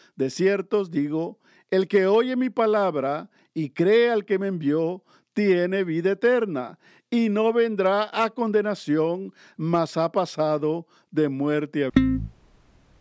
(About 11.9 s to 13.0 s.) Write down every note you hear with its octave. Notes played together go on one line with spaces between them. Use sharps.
A1 C4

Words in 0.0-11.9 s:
de cierto os digo, el que oye mi palabra y cree al que me envió, tiene vida eterna y no vendrá a condenación, mas ha pasado de muerte a